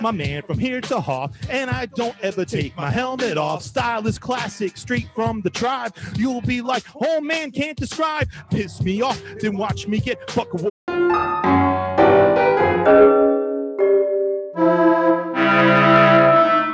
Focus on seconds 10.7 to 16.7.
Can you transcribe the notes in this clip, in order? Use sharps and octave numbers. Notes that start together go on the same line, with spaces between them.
F4
A5 D#6
F#2 C#4
G#1 C3 E3 F#4 D5 G5
G4 A#4 B4
F2 G#4
C#4 D#4 G#4 B4 C#5 D#5
G4 D5
F3 E4
C#3 G3 C4 E4
E5
A3 D#4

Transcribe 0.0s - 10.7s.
my man from here to Hoth, and I don't ever take my helmet off. Style is classic, straight from the tribe. You'll be like, oh man, can't describe. Piss me off, then watch me get fuck